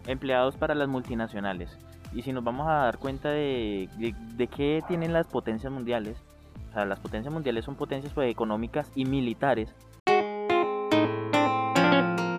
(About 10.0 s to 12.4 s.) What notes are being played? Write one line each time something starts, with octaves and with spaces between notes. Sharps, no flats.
G#3 F#4
C4 F4
A2 D#4
C4 D4
F3 C#4
D4
C#4
A#3